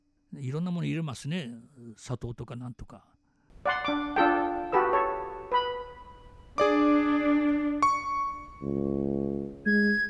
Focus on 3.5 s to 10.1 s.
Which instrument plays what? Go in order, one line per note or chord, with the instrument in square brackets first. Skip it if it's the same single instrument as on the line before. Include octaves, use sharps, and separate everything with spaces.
[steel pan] D5 F#5 C6
D4 D6
D4 F4 A4 G5
F#4 G4 A4 B4 E6
A4 C#5
B4 B5
[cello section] D4 [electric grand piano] G#4 D5 D6
[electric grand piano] C#6
[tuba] C#2
[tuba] G#3 [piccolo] G#6